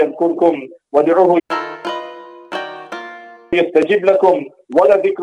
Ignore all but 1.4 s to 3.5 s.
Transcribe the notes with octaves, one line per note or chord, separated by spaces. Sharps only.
D#3 E4 F4 A4 A#5
F4 B4 D#5
D#3 F#4 D5 G5 A#5
A#3 F4